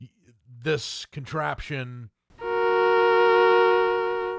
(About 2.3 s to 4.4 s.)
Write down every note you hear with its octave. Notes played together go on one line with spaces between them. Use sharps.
F#4 A#4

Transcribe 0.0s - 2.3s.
this contraption